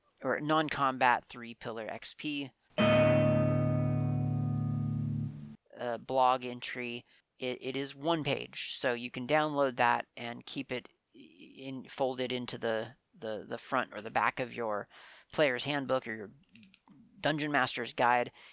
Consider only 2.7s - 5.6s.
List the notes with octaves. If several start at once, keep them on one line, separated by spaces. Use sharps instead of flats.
D2 A2 A3 B3 D#5